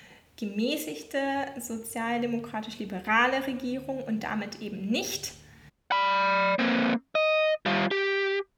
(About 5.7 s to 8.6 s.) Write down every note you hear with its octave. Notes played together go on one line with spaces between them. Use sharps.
D5 B5
A#3 C4
D#5
G3 F4
G4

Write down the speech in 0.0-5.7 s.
gemäßigte, sozialdemokratisch-liberale Regierung und damit eben nicht